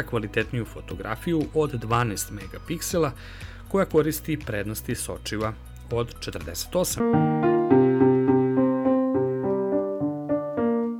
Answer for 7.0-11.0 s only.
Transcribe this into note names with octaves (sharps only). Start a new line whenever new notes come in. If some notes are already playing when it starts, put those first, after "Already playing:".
Already playing: A#3
D#3
F4
C3
C3
C3
C4
C4
C3
G3
D4
D3
D4
A#3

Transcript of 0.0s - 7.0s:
kvalitetniju fotografiju od 12 megapiksela koja koristi prednosti sočiva od 48